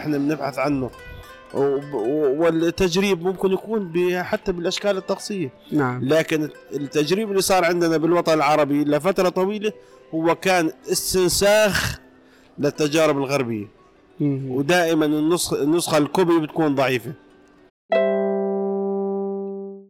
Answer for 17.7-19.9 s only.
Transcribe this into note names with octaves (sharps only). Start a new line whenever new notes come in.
G3 C5 E5